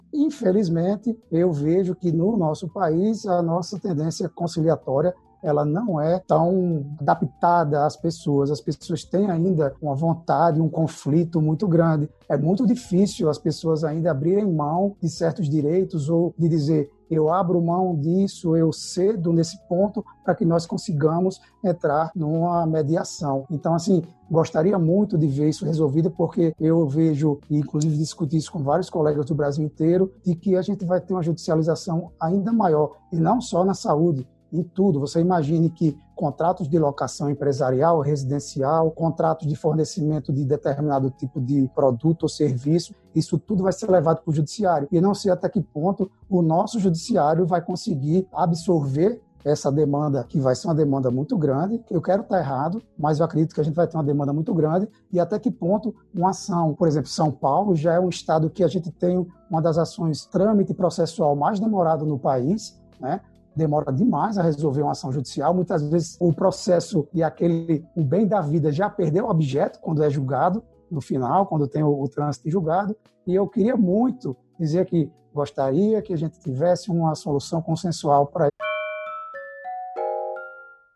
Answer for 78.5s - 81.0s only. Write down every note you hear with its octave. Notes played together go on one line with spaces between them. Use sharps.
D#5 C#6 E6 F#6 D7 G7
E6
C#5 A6
F#5
F#4 A#4 C5 D#5 G5 G#5
F6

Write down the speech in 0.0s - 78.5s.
Infelizmente, eu vejo que no nosso país a nossa tendência conciliatória ela não é tão adaptada às pessoas. As pessoas têm ainda uma vontade, um conflito muito grande. É muito difícil as pessoas ainda abrirem mão de certos direitos ou de dizer eu abro mão disso, eu cedo nesse ponto para que nós consigamos entrar numa mediação. Então, assim, gostaria muito de ver isso resolvido, porque eu vejo, e inclusive discuti isso com vários colegas do Brasil inteiro, de que a gente vai ter uma judicialização ainda maior, e não só na saúde, em tudo. Você imagine que contratos de locação empresarial, residencial, contratos de fornecimento de determinado tipo de produto ou serviço, isso tudo vai ser levado para o judiciário. E não sei até que ponto o nosso judiciário vai conseguir absorver essa demanda, que vai ser uma demanda muito grande. Eu quero estar errado, mas eu acredito que a gente vai ter uma demanda muito grande. E até que ponto uma ação, por exemplo, São Paulo já é um estado que a gente tem uma das ações trâmite processual mais demorado no país, né? Demora demais a resolver uma ação judicial. Muitas vezes o processo e aquele o bem da vida já perdeu o objeto quando é julgado no final, quando tem o, o trânsito julgado. E eu queria muito dizer que gostaria que a gente tivesse uma solução consensual para